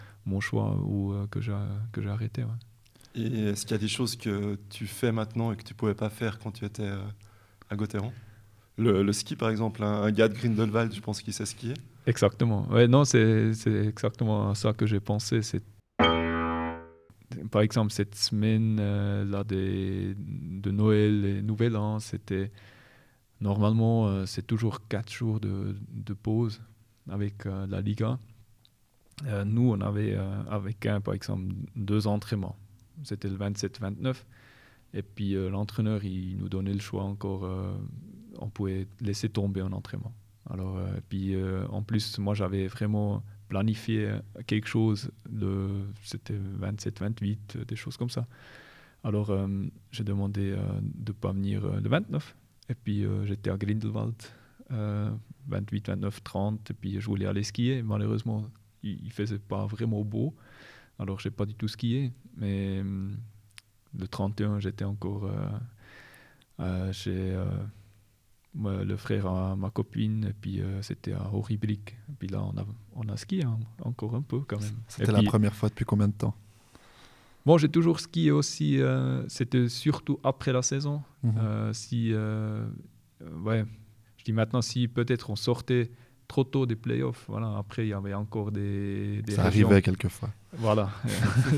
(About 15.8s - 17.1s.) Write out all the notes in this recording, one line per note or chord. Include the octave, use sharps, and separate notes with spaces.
E2 B4 D#6 C#7 G7